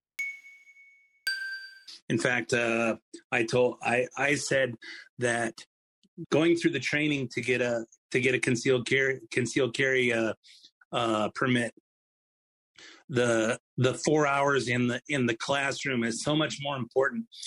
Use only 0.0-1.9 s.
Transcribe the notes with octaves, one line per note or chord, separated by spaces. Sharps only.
C#7
G6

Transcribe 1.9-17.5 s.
In fact, uh, I told I I said that going through the training to get a to get a concealed carry concealed carry uh, uh, permit. The the four hours in the in the classroom is so much more important